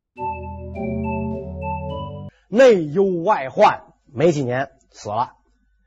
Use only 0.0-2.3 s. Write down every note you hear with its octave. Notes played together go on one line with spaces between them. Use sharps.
E2 B2 G3 A5
E2 C3 F#3 A3 G5
A5
E2 D3 F#3
A5
G2 D3 G3 B5